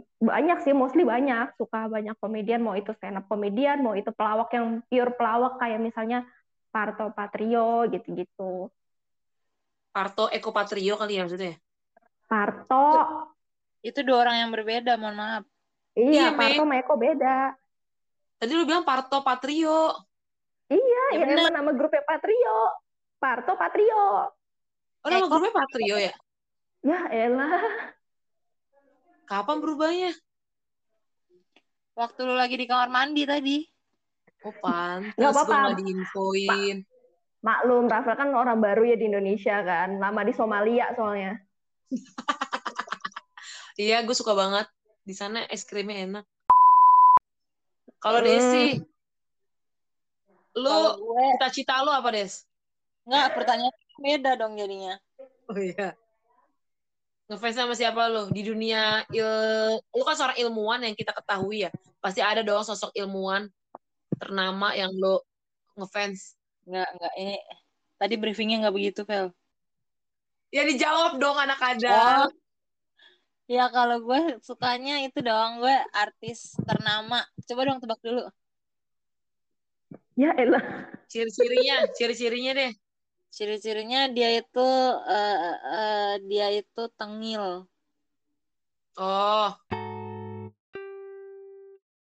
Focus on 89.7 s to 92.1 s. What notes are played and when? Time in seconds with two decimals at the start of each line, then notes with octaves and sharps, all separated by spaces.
89.72 G#2 F#4 A4 A#5
90.75 G4